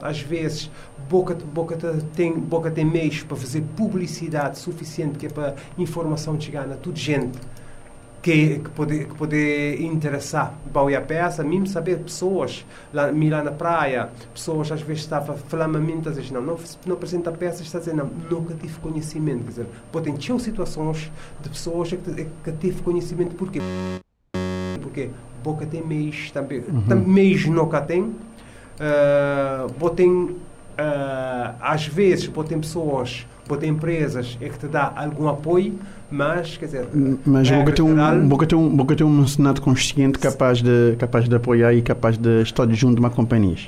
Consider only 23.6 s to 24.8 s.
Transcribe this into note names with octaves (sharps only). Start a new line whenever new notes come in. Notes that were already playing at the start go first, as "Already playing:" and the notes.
Already playing: F#2 F#3
F#2 F#3